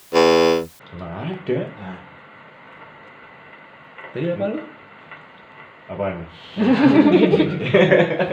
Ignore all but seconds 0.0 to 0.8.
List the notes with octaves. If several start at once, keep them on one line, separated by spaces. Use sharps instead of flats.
E2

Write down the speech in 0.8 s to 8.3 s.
Mana ada? nah jadi apa lu Apaan?